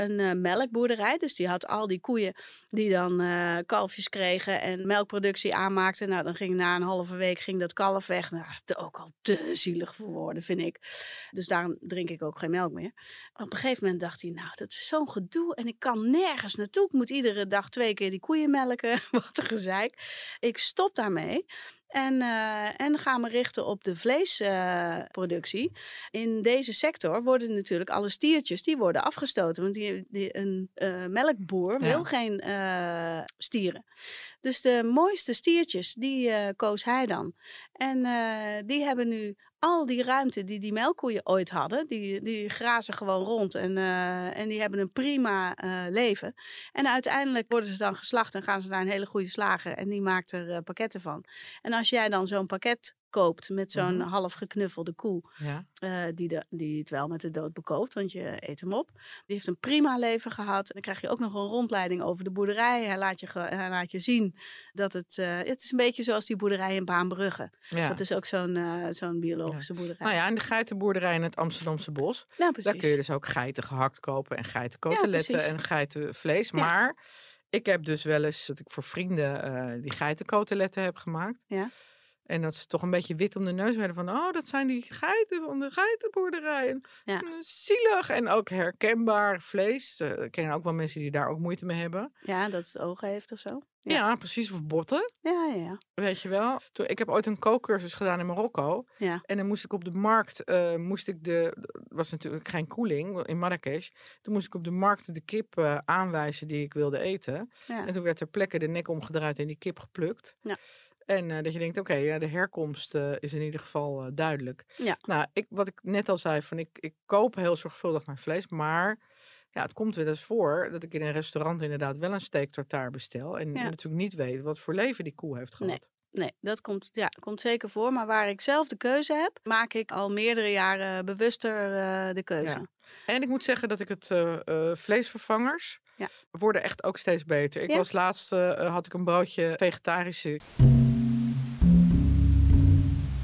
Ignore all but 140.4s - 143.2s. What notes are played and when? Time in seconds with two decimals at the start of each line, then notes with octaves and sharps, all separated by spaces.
140.59 C3 A#3
141.61 F3 B3
141.91 C#2 G2
142.50 F#2 D3
142.78 C2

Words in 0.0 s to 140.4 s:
een eh, melkboerderij. Dus die had al die koeien die dan kalfjes kregen en melkproductie aanmaakten. Nou, dan ging na een halve week ging dat kalf weg. Nou, ook al te zielig voor woorden, vind ik. Dus daarom drink ik ook geen melk meer. Op een gegeven moment dacht hij, nou, dat is zo'n gedoe en ik kan nergens naartoe. Ik moet iedere dag twee keer die koeien melken. Wat een gezeik. Ik stop daarmee. En, eh, en ga me richten op de vleesproductie. In deze sector worden natuurlijk alle stiertjes die worden afgestoten. Want die, die, een eh, melkboer Ja. wil geen eh, stieren. Dus de mooiste stiertjes, die eh, koos hij dan. En eh, die hebben nu al die ruimte die die melkkoeien ooit hadden. Die, die grazen gewoon rond en, eh, en die hebben een prima leven. En uiteindelijk worden ze dan geslacht en gaan ze naar een hele goede slager. En die maakt er pakketten van. En als jij dan zo'n pakket koopt met zo'n Mhm. half geknuffelde koe, Ja. eh, die, de, die het wel met de dood bekoopt, want je eet hem op. Die heeft een prima leven gehad. En dan krijg je ook nog een rondleiding over de boerderij. Hij laat je, hij laat je zien dat het... eh, het is een beetje zoals die boerderij in Baanbrugge. ja. Dat is ook zo'n eh, zo'n biologische boerderij. Nou ja, en de geitenboerderij in het Amsterdamse bos. Nou, precies. Daar kun je dus ook geiten gehakt kopen en geitenkoteletten en geitenvlees. Ja. Maar ik heb dus wel eens dat ik voor vrienden die geitenkoteletten heb gemaakt. Ja. En dat ze toch een beetje wit om de neus werden van, oh, dat zijn die geiten van de geitenboerderij. En, Ja. eh, zielig en ook herkenbaar vlees. Eh, ik ken ook wel mensen die daar ook moeite mee hebben. Ja, dat het ogen heeft of zo. Ja, Ja. precies. Of botten, Ja, ja, ja. weet je wel. Toen, ik heb ooit een kookcursus gedaan in Marokko. Ja. En dan moest ik op de markt, eh, moest ik de, was natuurlijk geen koeling in Marrakesh. Toen moest ik op de markt de kip eh, aanwijzen die ik wilde eten. ja. En toen werd ter plekke de nek omgedraaid en die kip geplukt. Ja. En eh, dat je denkt, oké, ja, de herkomst eh, is in ieder geval eh, duidelijk. Ja. Nou, ik, wat ik net al zei, van ik, ik koop heel zorgvuldig mijn vlees, maar ja, het komt wel eens voor dat ik in een restaurant inderdaad wel een steak tartare bestel en Ja. natuurlijk niet weet wat voor leven die koe heeft gehad. Nee. Nee, dat komt, ja, komt zeker voor. Maar waar ik zelf de keuze heb, maak ik al meerdere jaren bewuster uh, de keuze. Ja. En ik moet zeggen dat ik het uh, uh, vleesvervangers ja. worden echt ook steeds beter. Ik was laatst, had ik een broodje vegetarische